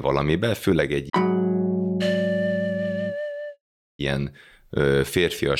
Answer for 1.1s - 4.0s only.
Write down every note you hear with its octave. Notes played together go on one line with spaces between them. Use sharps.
G#2 F#3 B5
D5